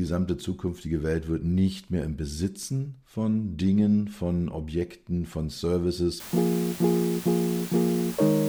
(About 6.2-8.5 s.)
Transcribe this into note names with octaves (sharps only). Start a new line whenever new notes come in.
F3 A#3 F4 G#4
F3 A#3 F4 G#4
F3 A#3 F4 G#4
F3 A#3 F4 G#4
D#3 G#3 D#4 A#4 C#5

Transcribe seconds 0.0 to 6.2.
gesamte zukünftige Welt wird nicht mehr im Besitzen von Dingen, von Objekten, von Services,